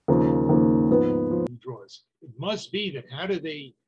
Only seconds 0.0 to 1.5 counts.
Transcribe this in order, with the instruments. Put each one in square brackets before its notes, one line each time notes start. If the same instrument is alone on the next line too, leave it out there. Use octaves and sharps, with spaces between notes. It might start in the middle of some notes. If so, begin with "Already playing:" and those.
[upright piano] D#2 C#3 F3 A#3
D#2 C#3 F3 A#3
G#2 F3 B3
F3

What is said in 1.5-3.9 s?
he draws. It must be that how did they